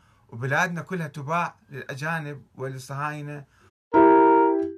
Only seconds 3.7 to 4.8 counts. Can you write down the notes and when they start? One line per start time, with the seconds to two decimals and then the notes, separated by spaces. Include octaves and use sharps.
3.94 E4 G4 A#4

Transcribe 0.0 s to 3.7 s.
وبلادنا كلها تباع للأجانب وللصهاينة.